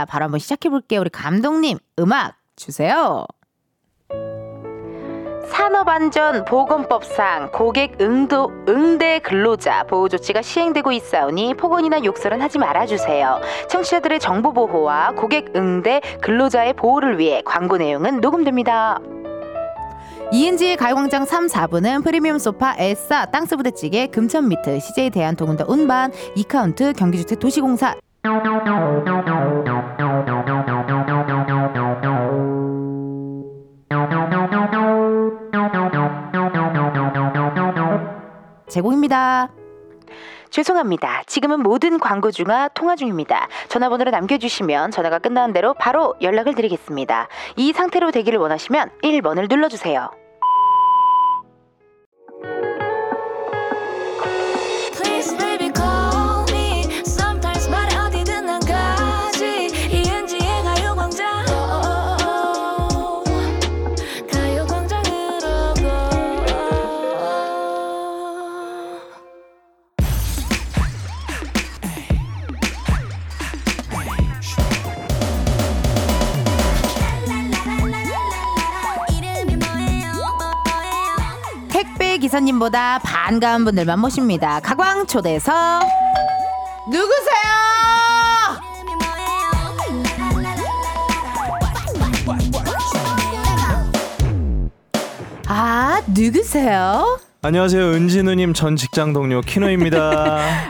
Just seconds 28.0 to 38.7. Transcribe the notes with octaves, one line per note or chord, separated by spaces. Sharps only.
A3
A3
G#3
E3
D3
F#3
E3
C#3
D3
B2
D3
C#3
B2
C#3
B2
C#3
D3
C#3
C#3
B2
C#3
B2
C#3
D3
E3
F#3
G#3
A3
G#3
F#3
D3
F#3
E3
D3
C#3
C#3
D3
F#3
E3
G#3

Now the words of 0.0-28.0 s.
바로 한번 시작해 볼게요. 우리 감독님 음악 주세요. 산업안전보건법상 고객 응도, 응대 근로자 보호 조치가 시행되고 있사오니 폭언이나 욕설은 하지 말아주세요. 청취자들의 정보 보호와 고객 응대 근로자의 보호를 위해 광고 내용은 녹음됩니다. 이은지의 가요광장 3, 4부는 프리미엄 소파, 에싸, 땅스부대찌개, 금천미트, CJ 대한통운더 운반, 이카운트, 경기주택 도시공사